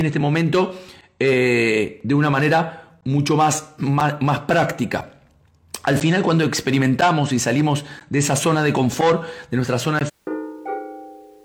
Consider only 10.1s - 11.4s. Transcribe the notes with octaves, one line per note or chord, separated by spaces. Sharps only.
D#4 E4 F#4 A4 B4 C5
F4 G#4 B4 C5 G5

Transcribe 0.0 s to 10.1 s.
en este momento eh, de una manera mucho más, más, práctica. Al final, cuando experimentamos y salimos de esa zona de confort, de nuestra zona de